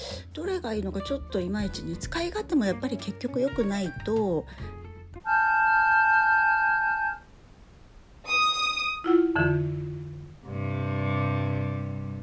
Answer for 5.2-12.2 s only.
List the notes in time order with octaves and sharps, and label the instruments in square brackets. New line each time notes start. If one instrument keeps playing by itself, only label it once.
[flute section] G#5 A5 F6 G6
[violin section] D#6
[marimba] E4 F4 F#5
F2 D3 E3
[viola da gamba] G2 C3 G3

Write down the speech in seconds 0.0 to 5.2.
どれがいいのかちょっといまいちね使い勝手もやっぱり結局良くないと